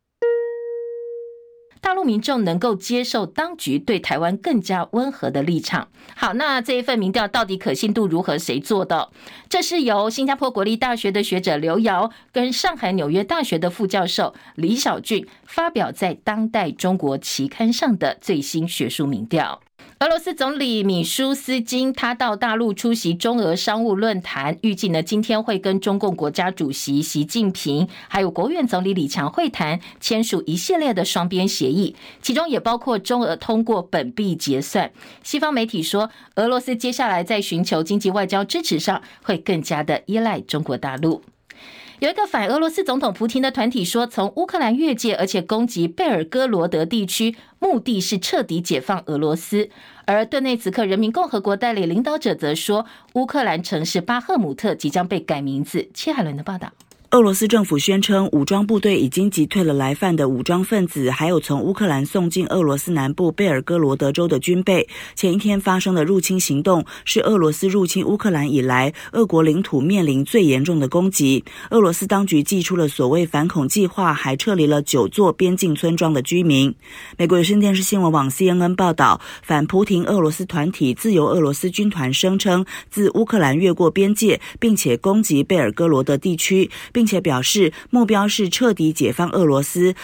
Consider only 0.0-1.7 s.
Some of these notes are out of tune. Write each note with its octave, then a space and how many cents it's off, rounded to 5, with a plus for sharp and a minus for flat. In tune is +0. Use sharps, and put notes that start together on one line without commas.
A#4 +20